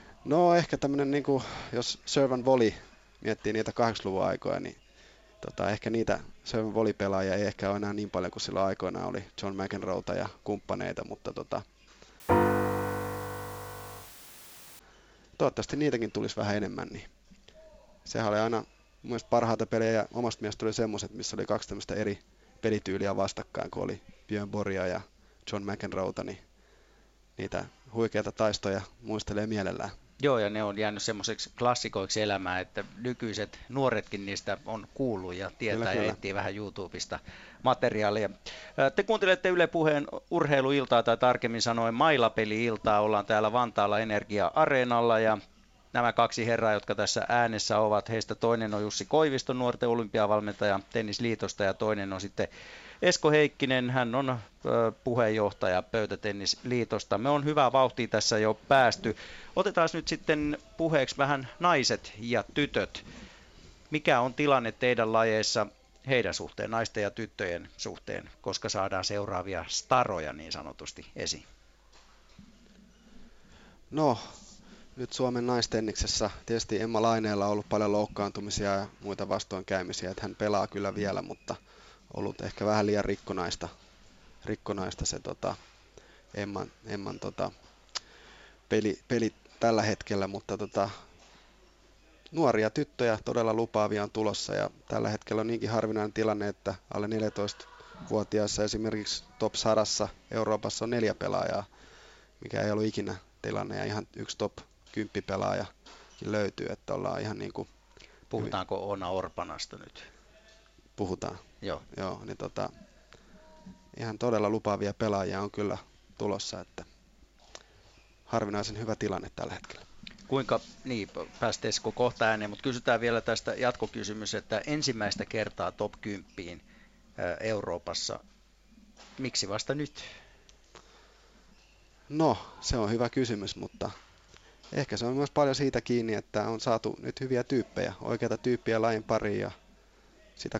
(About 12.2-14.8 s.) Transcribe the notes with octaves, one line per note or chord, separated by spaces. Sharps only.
G1 B3 F4 A#5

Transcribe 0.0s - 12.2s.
No ehkä tämmöinen, niin kuin, jos serve volley miettii niitä 80-luvun aikoja, niin tota, ehkä niitä serve volley pelaajia ei ehkä ole enää niin paljon kuin silloin aikoinaan oli John McEnroe ja kumppaneita, mutta tota,